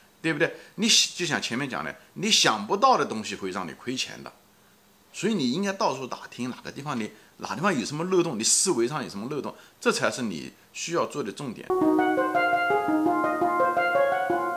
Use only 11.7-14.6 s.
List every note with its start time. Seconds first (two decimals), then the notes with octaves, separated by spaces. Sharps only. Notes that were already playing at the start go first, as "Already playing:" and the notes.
Already playing: F#4
11.81 D#4
11.99 F#5
12.17 C5
12.35 F5
12.53 F5
12.70 G#4
12.88 D#4
13.06 F4
13.24 D#5
13.41 F4
13.60 C5
13.77 F5
13.95 C#5
14.12 F#5
14.30 F4